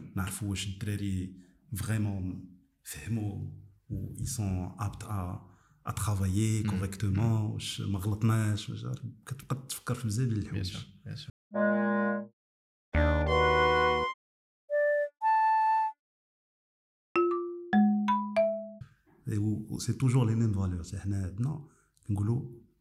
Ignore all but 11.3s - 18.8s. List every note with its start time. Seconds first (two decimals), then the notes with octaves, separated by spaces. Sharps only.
11.53 A#2 G#3
12.95 D#2 D4
13.29 F#4 B4 C6
14.70 D5
15.22 A5
17.16 F4
17.31 D6
17.73 G#3
18.08 B5
18.37 E5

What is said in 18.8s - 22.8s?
bien sûr c'est toujours les mêmes valeurs c'est حنا عندنا نقولوا